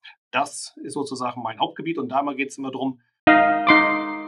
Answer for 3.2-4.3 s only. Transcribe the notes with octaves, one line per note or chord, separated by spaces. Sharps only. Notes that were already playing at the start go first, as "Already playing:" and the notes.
D#4 D#5 F5
D#4 C6 D6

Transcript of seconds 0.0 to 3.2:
Das ist sozusagen mein Hauptgebiet und da geht es immer darum,